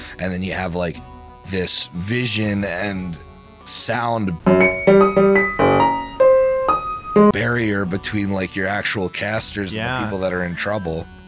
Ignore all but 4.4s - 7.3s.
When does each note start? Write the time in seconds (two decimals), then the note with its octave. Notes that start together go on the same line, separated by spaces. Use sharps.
4.47 F#2
4.61 C#7
4.87 G3
5.01 D#6
5.16 G3
5.36 B6
5.59 F#1
5.80 A#5
6.20 C5
6.69 D#6
7.16 G#3